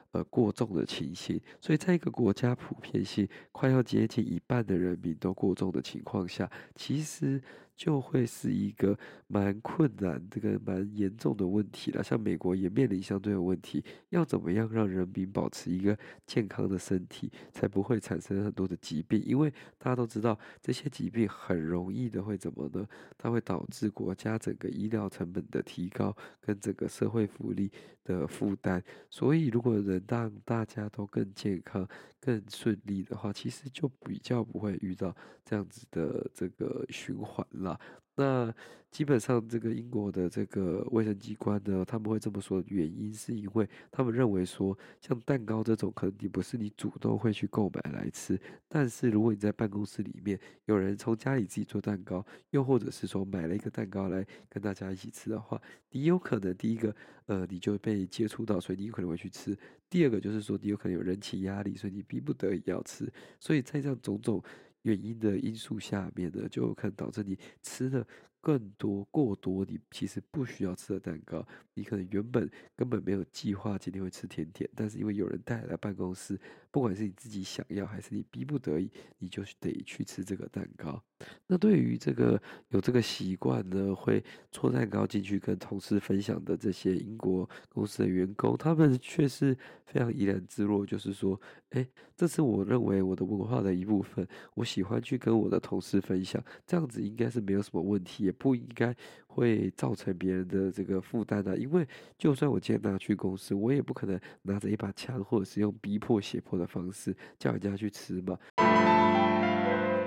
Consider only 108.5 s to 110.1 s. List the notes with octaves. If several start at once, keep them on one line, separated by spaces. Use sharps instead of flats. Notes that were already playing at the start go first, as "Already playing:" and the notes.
G2 F3 A3 B5
B5
A5
G5
F5
B4
C5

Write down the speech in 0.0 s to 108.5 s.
呃过重的情形。所以在一个国家普遍性快要接近一半的人民都过重的情况下，其实。就会是一个蛮困难、这个蛮严重的问题了。像美国也面相对的问题，要怎么样让人民保持一个健康的身体，才不会产生很多的疾病？因为大家都知道，这些疾病很容易的会怎么呢？它会导致国家整个医疗成本的提高，跟整个社会福利的负担。所以，如果能让大家都更健康、更顺利的话，其实就比较不会遇到这样子的这个循环了。那基本上，这个英国的这个卫生机关呢，他们会这么说的原因，是因为他们认为说，像蛋糕这种，可能你不是你主动会去购买来吃，但是如果你在办公室里面有人从家里自己做蛋糕，又或者是说买了一个蛋糕来跟大家一起吃的话，你有可能第一个，呃，你就被接触到，所以你有可能会去吃；第二个就是说，你有可能有人情压力，所以你逼不得已要吃。所以在这样种种。原因的因素下面呢，就有可能导致你吃的更多过多，你其实不需要吃的蛋糕，你可能原本根本没有计划今天会吃甜点，但是因为有人带来办公室，不管是你自己想要还是你逼不得已，你就得去吃这个蛋糕。那对于这个有这个习惯呢，会搓蛋糕进去跟同事分享的这些英国公司的员工，他们却是非常怡然自若，就是说，哎，这是我认为我的文化的一部分，我喜欢去跟我的同事分享，这样子应该是没有什么问题。不应该会造成别人的这个负担的，因为就算我今天拿去公司，我也不可能拿着一把枪，或者是用逼迫、胁迫的方式叫人家去吃嘛。